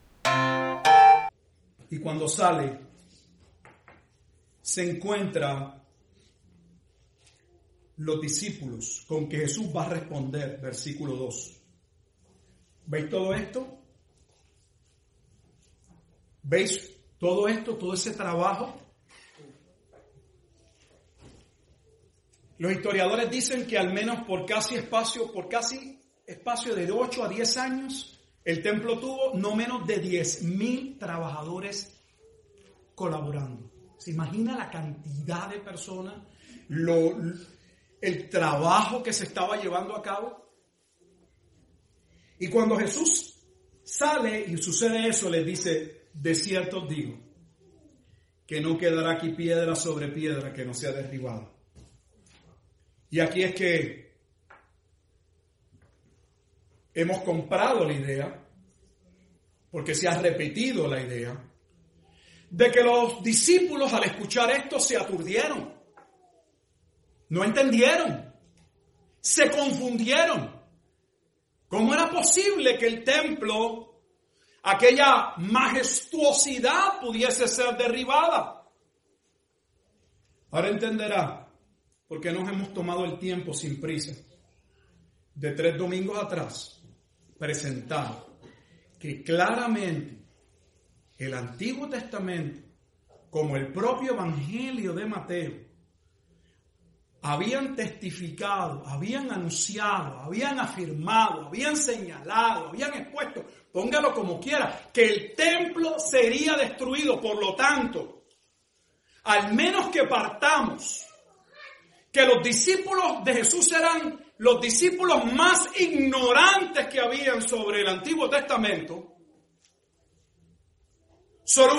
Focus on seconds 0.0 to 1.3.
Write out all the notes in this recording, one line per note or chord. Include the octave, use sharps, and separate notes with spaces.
C3 C4 F4
D#3 A4 G5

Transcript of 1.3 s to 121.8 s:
y cuando sale, se encuentra los discípulos con que Jesús va a responder, versículo 2. ¿Veis todo esto? ¿Veis todo esto, todo ese trabajo? Los historiadores dicen que al menos por casi espacio, por casi espacio de 8 a 10 años, el templo tuvo no menos de 10.000 trabajadores colaborando. ¿Se imagina la cantidad de personas? el trabajo que se estaba llevando a cabo. Y cuando Jesús sale y sucede eso, les dice, de cierto digo, que no quedará aquí piedra sobre piedra que no sea derribada. Y aquí es que hemos comprado la idea, porque se ha repetido la idea, de que los discípulos al escuchar esto se aturdieron, no entendieron, se confundieron. ¿Cómo era posible que el templo, aquella majestuosidad pudiese ser derribada? Ahora entenderá por qué nos hemos tomado el tiempo sin prisa de tres domingos atrás presentado que claramente el Antiguo Testamento, como el propio Evangelio de Mateo, habían testificado, habían anunciado, habían afirmado, habían señalado, habían expuesto, póngalo como quiera, que el templo sería destruido. Por lo tanto, al menos que partamos, que los discípulos de Jesús eran los discípulos más ignorantes que habían sobre el Antiguo Testamento, solo